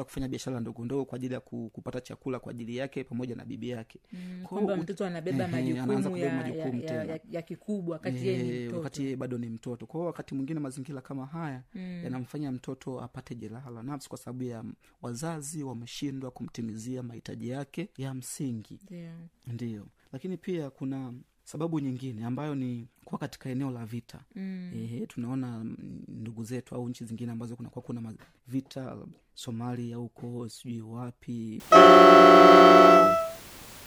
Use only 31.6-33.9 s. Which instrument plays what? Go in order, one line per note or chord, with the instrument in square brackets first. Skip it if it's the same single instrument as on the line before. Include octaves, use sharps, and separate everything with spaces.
[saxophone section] G2 F3 F#3 [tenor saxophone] E5